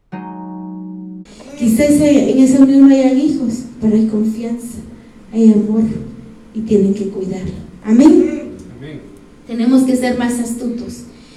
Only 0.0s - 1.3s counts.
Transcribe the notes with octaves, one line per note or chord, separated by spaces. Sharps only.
F#3 G#3 D#4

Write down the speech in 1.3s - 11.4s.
Quizás en esa unión no hayan hijos, pero hay confianza, hay amor y tienen que cuidarlo. Amén. Tenemos que ser más astutos.